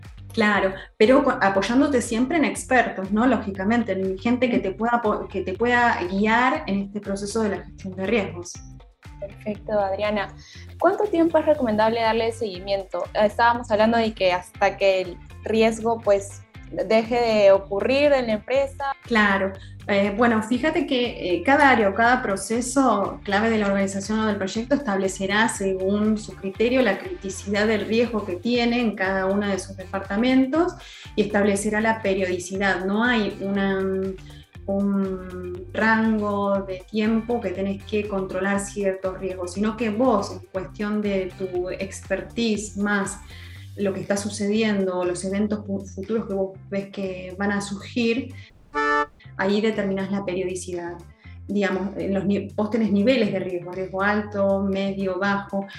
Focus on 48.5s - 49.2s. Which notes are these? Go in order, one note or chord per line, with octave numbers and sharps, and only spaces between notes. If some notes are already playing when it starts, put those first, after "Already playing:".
D4 A4 D5